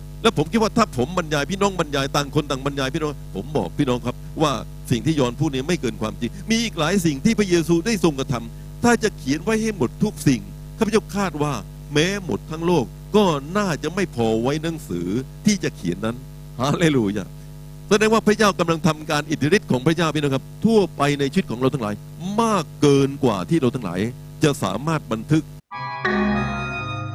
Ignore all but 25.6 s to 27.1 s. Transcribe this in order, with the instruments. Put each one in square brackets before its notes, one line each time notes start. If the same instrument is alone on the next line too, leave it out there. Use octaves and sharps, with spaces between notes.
[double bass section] C3 [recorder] G#5 [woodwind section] B5 C#6 D6
[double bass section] C2 C3 A#3 [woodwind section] G#3 [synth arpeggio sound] F#4 G#6 A#6 [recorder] G#5
[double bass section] C3 [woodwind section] F5 [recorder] D#6
[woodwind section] G#2